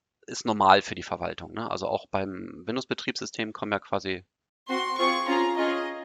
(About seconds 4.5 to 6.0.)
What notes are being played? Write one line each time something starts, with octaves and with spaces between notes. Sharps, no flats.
C4 F#4 C6
C4 F4 G#4 C#6
C#4 F4 G#4 A#5
C#4 F4 G#4 D#5